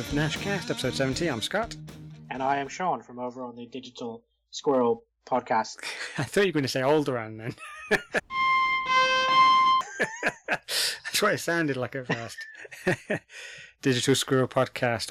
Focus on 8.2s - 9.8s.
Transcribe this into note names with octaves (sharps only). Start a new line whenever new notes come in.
C6
C5
C6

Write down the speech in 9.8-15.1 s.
That's what it sounded like at first. Digital Squirrel Podcast,